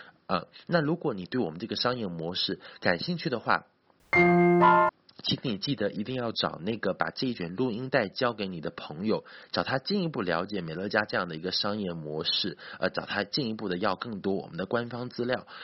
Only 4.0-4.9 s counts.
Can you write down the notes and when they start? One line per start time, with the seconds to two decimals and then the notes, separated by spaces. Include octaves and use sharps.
4.13 F3 C7
4.60 D#5 A5 B5 C6 F6